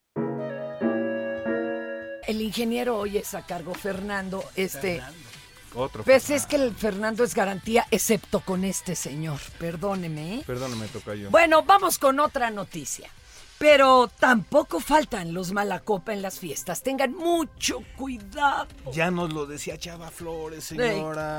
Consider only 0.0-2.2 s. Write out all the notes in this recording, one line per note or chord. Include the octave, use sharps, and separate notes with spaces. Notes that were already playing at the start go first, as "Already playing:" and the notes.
C#3 E3 A#3
D#5
C#5
D#5
A#2 G3 A#3 E4 G4 C#5
A#3 E4 A#4